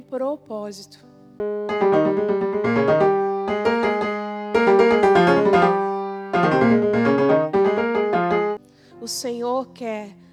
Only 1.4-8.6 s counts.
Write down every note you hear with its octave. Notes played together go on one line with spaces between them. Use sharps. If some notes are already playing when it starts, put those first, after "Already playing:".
Already playing: G#3
G#3 G#4
G3 G4
D#3 D#4
G3
G#3
G3
G3
G#3
A#2 A#3
C#3 C#4
D#3 D#4
G3 G4
G#3 G#4
A#3 A#4
G#3 G#4
G#3 G#4
A#3 A#4
G3 G4
A#3 A#4
G#3 G#4
G3 G4
F3 F4
C#3 C#4
G#3
G3
F3 F4
G3 G4
F3 F4
D#3 D#4
C3 C4
A#2 A#3
G#3
G#3
A#2 A#3
C#3 C#4
C#3 C#4
D#3 D#4
G3 G4
G#3 G#4
A#3 A#4
G#3 G#4
F3 F4
G#3 G#4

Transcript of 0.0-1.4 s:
propósito.